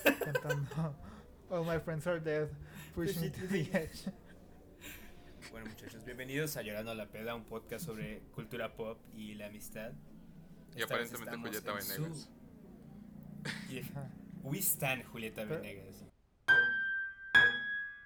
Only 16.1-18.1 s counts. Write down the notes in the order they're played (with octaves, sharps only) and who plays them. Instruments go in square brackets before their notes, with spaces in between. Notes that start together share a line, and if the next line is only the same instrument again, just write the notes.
[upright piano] G6
G#6